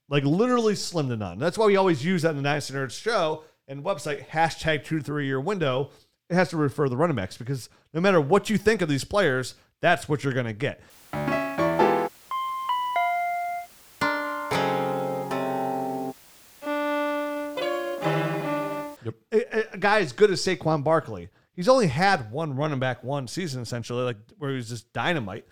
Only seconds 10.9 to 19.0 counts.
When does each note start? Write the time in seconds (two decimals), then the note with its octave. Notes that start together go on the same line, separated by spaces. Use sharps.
11.13 D2
11.28 C#4 E5
11.58 E2 E4 D5 C#6
11.79 E3 G#3 B3 F4 G4 A4
12.31 C6
12.69 B5
12.96 F5
14.01 D4 A#4 C6
14.51 C#3 F#3 A3 C4 D#4 G#5
15.31 C3 A3 C#4
16.63 D4
17.57 F4 B4 C#5
18.02 D3 E3 G3
18.44 D4